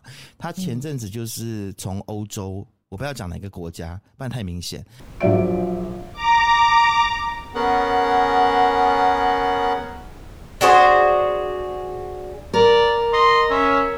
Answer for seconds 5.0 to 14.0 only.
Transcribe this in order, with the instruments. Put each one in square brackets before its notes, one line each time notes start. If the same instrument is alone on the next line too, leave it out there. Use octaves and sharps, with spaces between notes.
[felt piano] A#1 F3 F#3 D5 E5 D7
[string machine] A#5 D6
[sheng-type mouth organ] B3 C#4 G#4 A#4 F#5
[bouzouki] D4 F#4 G#4 C5
[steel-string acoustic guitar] A#4 [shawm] D5
[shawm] D#5 [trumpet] C6
[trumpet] C#4 [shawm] E5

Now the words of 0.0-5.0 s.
嗯、他前阵子就是从欧洲。我不要讲哪个国家，不然太明显。